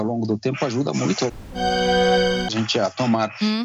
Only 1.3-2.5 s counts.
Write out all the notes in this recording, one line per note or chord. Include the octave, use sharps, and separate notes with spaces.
F#3 B3 F#5 G6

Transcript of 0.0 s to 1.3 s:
ao longo do tempo ajuda muito a